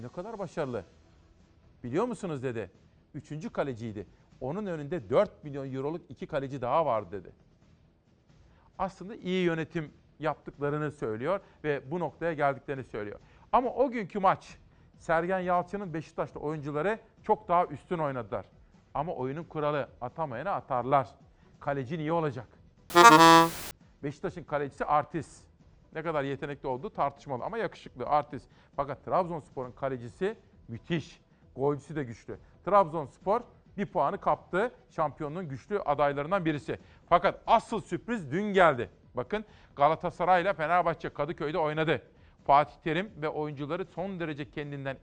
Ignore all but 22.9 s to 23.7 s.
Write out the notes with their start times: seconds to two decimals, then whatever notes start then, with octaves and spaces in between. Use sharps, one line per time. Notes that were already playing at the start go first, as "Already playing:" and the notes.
22.96 F3
23.03 A#3
23.10 D#3
23.17 E3